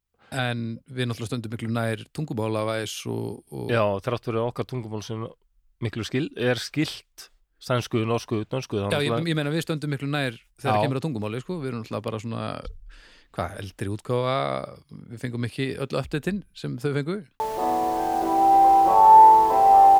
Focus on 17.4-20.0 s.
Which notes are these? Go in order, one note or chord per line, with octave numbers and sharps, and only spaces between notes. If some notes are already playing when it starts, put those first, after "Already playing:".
Already playing: A3 D5 E5
F#3 B3 E4
F#5
G5
F#5
G5
G3 C4 E4 F#5
E5
C5
C5
B4
F#3 A3 E4 G4
A4
B4
G3 C4 E4 C5
E5
D5
C5